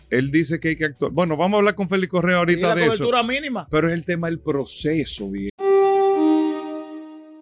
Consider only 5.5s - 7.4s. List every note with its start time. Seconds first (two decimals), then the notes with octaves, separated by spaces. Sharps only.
5.62 G4
6.16 D#4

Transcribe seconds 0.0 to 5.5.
Él dice que hay que actuar. Bueno, vamos a hablar con Félix Correa ahorita de eso. La cobertura mínima. Pero es el tema del proceso, bien.